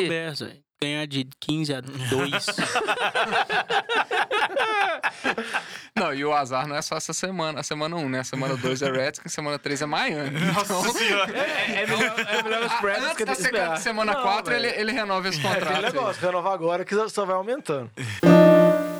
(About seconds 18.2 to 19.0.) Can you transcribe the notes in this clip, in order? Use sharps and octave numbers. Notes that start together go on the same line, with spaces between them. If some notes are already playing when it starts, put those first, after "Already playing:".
F3 D4 D#4